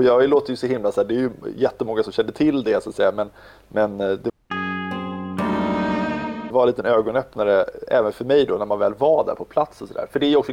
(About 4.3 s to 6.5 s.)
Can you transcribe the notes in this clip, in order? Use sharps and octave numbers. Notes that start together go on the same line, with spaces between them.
F#2 G#4
C4
D2 D3 G3 A#3 D#4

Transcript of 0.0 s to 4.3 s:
jag låter ju så himla så här, det är ju jättemånga som kände till det så att säga. Men, men eh, det